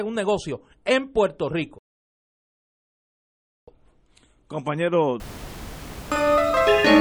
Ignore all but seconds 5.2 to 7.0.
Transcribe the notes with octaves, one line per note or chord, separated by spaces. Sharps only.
D4 D5 D#6
E5
C5 E5
G#4 A6 F7
G#3 A3 D4 D#4 C#5